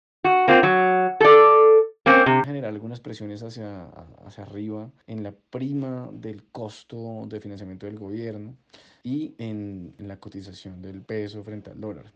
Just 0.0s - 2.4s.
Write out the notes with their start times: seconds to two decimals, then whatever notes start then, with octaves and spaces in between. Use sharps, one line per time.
0.24 F#4
0.48 A#3 C4 F4
0.63 F#3
1.20 A4 D5
2.06 A#3 C4 C#4
2.26 C3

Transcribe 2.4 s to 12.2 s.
generar algunas presiones hacia, hacia arriba en la prima del costo de financiamiento del gobierno y en, en, la cotización del peso frente al dólar.